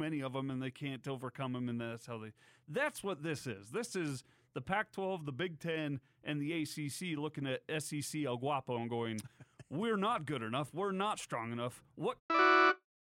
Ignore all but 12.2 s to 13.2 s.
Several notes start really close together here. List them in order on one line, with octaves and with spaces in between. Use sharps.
E4 D5 F#4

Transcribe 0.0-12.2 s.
many of them and they can't overcome them and that's how they that's what this is this is the Pac 12, the Big Ten, and the ACC looking at SEC El Guapo and going, we're not good enough. We're not strong enough. What